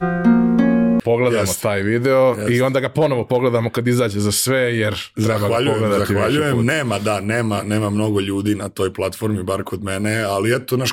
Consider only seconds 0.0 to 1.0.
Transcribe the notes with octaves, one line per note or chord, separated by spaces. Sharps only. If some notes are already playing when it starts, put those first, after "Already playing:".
Already playing: F3 F#4
A#3
C#4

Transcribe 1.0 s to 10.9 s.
pogledamo Jeste. taj video Jeste. i onda ga ponovo pogledamo kad izađe za sve, jer treba zahvaljujem, ga pogledati zahvaljujem. Nema, da, nema, nema mnogo ljudi na toj platformi, bar kod mene, ali eto, znaš